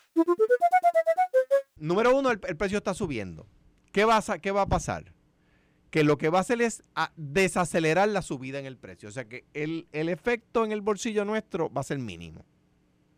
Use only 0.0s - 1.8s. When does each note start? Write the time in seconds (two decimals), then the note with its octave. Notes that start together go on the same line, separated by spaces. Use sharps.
0.16 E4
0.27 F4
0.39 A4
0.49 B4
0.61 F5
0.72 F#5
0.84 F5
0.95 E5
1.06 E5
1.17 F#5
1.34 C5
1.51 C#5